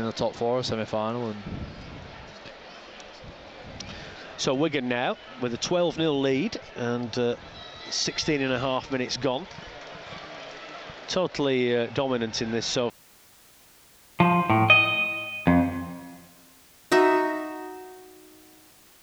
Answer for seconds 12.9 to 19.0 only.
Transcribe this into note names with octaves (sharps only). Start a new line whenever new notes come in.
F3
A2
D#5
F2
D#4 F#4 E5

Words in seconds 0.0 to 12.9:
the top four, semi-final, and So Wigan now with a 12 0 lead and uh, 16 and a half minutes gone. Totally uh, dominant in this so